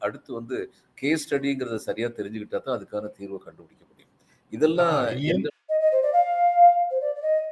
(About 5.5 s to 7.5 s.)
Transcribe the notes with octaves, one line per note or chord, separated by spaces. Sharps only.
D#5
D#5
C5
D5
F5
C5
D5
D5
D#5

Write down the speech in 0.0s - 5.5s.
அடுத்து வந்து கேஸ் ஸ்டடிங்கிறத சரியா தெரிஞ்சுக்கிட்டா தான் அதுக்கான தீர்வை கண்டுபிடிக்க முடியும். இதெல்லாம் எந்த